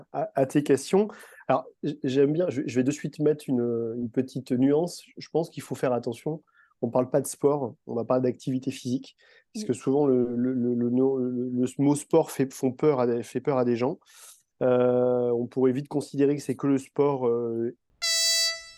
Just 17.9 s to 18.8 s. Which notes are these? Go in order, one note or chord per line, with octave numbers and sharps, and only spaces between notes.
E5